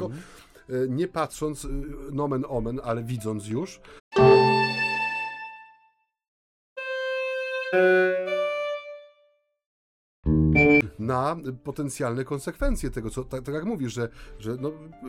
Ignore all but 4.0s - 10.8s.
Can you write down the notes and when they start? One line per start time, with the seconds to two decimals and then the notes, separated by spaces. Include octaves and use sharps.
4.16 C3 A3 G4 A5
6.78 C5
7.73 F#3
8.27 D5
10.26 D#2
10.55 D3 D7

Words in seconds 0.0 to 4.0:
mm -hmm nie patrząc e, nomen omen, ale widząc już